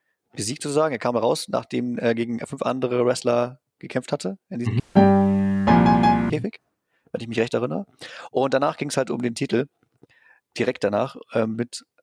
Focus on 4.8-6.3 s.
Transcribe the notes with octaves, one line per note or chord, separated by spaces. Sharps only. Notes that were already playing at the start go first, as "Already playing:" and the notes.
G2 G3 G5
C2 A#2 F3 G#5
G#5
G#5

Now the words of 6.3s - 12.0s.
Käfig, wenn ich mich recht erinnere. Und danach ging es halt um den Titel. Direkt danach äh, mit